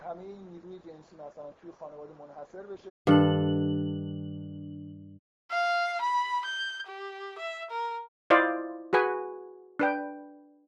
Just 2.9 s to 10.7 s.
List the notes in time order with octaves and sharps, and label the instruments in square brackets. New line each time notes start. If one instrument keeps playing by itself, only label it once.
[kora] G2 A4 [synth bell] D#3 D4 F#7
[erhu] F5
B5
G6
G4
E5
A#4
[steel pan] E4 F4 C5 D5 D#5 F5
F#4 G#4 B4 G#5
D4 B4 G5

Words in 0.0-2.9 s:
همه این نیروی جنسی مثلا توی خانواده منحصر بشه.